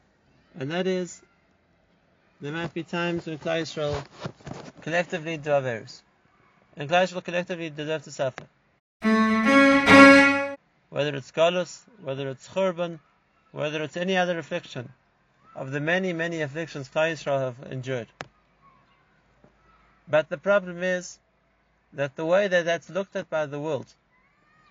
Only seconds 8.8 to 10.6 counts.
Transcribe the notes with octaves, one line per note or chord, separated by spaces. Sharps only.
A3
C#4
C#4